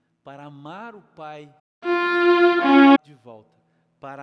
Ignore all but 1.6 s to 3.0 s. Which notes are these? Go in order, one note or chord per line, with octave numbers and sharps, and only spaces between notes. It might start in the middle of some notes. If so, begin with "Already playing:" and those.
F4
C#4